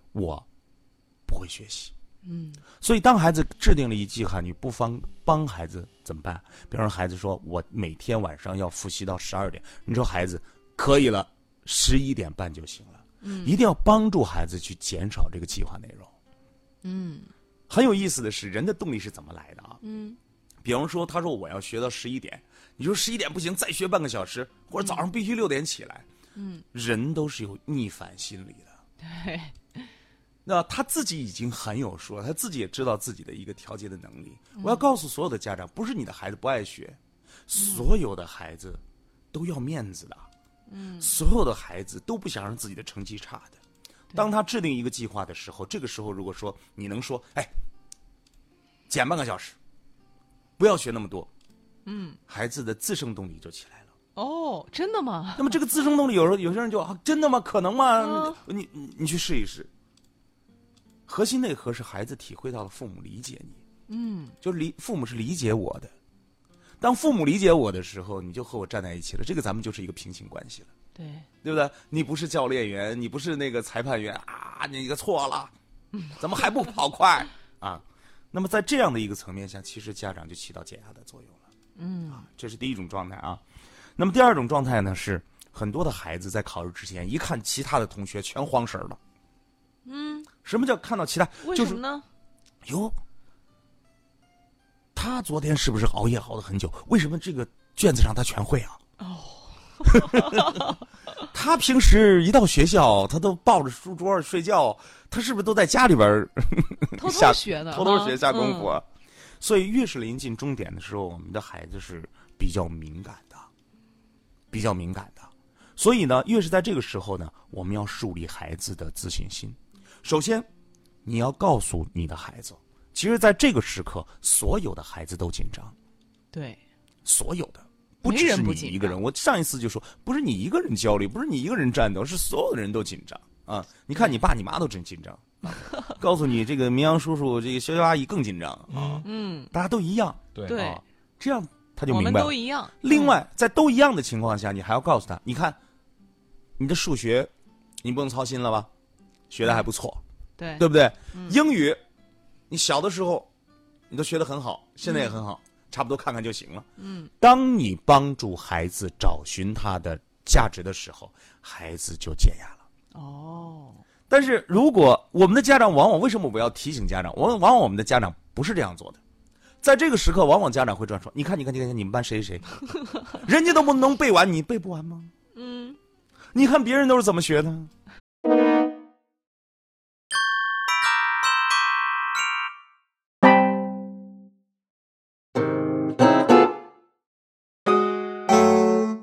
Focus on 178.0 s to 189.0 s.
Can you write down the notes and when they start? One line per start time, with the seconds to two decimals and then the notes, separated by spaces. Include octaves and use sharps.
178.25 A#3 B3 D#4
180.11 C#6 G6 A6 G7
180.68 B5 E6 B6 D7
180.82 A#5 D6 D#6 F6 G6 A#6
181.23 C6 E6 G6 E7 F#7 G7
181.50 C#6 D6 G6 B6 D#7
182.15 F6 C#7 D7 F7
183.23 G3 C4 G5 A5 B5
185.35 G#2 C3 D#3
185.99 C#3 F3 B3 C4 D#4 E4
186.29 D2 B3 D4 F4 G#4 A4
187.66 G#3 F#4 D#6
188.29 F#3 A3 F4 A4 G5